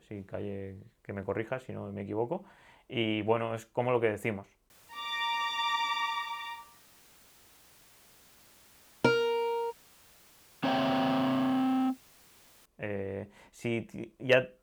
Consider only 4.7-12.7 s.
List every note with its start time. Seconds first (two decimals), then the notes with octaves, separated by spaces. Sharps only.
4.93 A#5 D6
9.04 A#4
10.64 A#3 C4 C#5 E5 F#5 G5